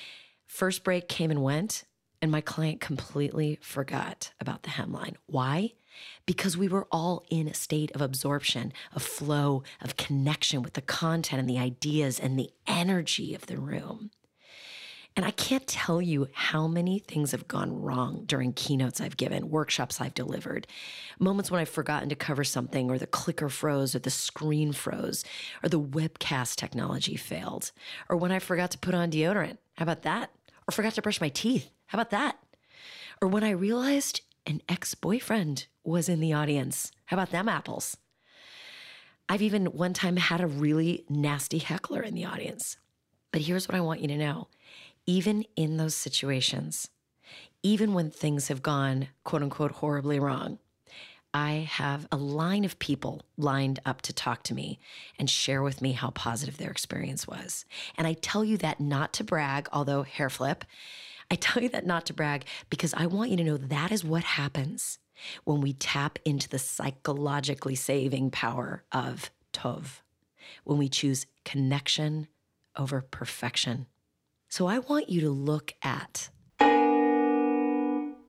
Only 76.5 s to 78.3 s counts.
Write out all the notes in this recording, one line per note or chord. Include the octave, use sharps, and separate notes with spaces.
B3 D4 A#4 G#5